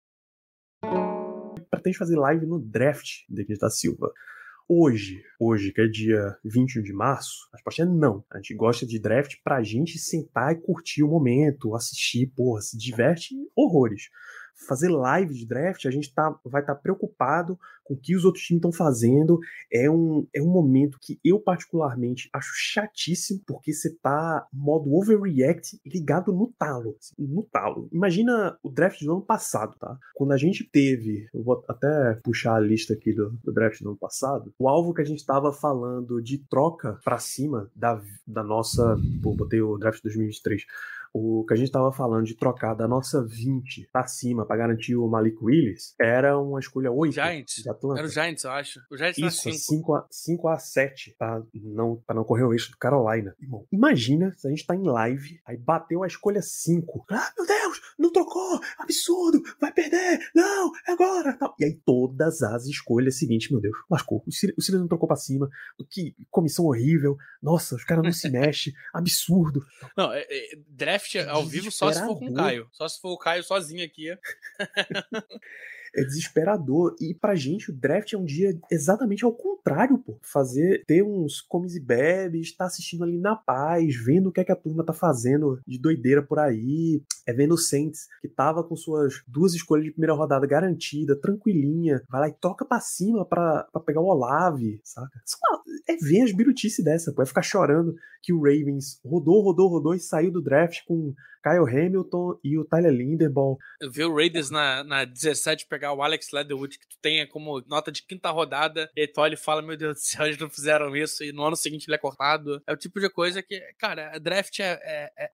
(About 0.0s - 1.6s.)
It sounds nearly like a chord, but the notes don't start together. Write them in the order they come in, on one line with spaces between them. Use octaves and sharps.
A3 D4 F#3 G#3